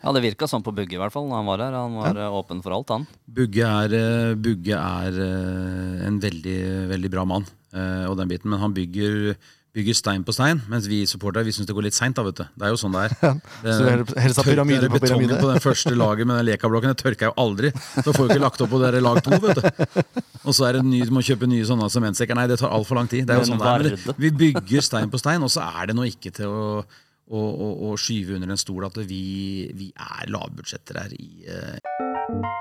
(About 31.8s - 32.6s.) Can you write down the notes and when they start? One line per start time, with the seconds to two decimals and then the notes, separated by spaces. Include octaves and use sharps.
31.85 D5 F#5
32.00 C4 A4
32.15 G5 A#5
32.29 G2 A#3
32.43 F5 A#5 C6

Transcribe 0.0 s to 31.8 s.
Ja, det virka sånn på Bugge, i hvert fall. når Han var her. Han var ja. åpen for alt, han. Bugge er, eh, Bugge er eh, en veldig, veldig bra mann, eh, og den biten, men han bygger, bygger stein på stein, mens vi supportere vi syns det går litt seint. Det er jo sånn det er. Det, Så pyramide på betongen pyramide. på den første laget med den lekablokken, det tørker jeg jo aldri. Så får du ikke lagt opp på dere lag to, vet du. Og så er det ny, du må kjøpe nye sånne sementsekker. Nei, det tar altfor lang tid. Det er jo sånn det er. Men vi bygger stein på stein, og så er det nå ikke til å å, å, å skyve under en stol at vi, vi er lavbudsjetter her i uh,